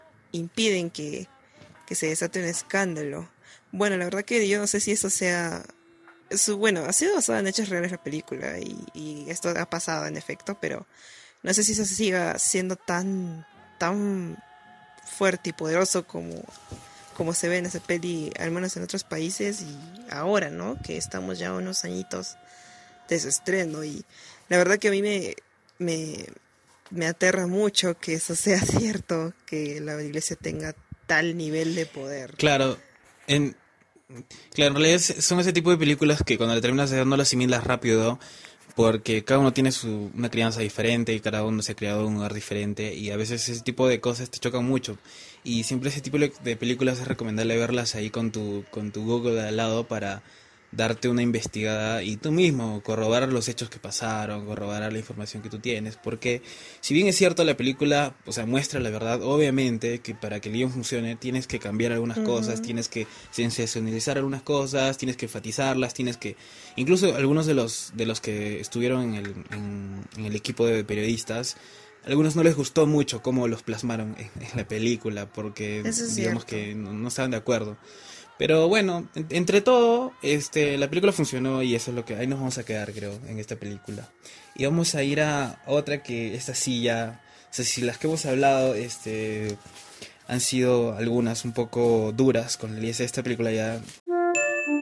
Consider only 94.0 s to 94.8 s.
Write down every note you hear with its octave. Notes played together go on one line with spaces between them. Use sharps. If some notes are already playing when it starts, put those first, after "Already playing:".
F4
D5 E7
D4